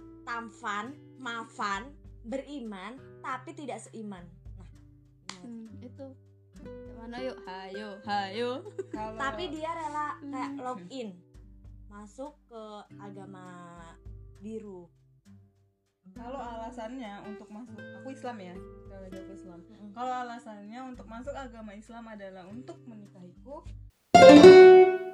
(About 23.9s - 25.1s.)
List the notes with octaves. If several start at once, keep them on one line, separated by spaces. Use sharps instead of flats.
F5
C5
D4
E4
F#4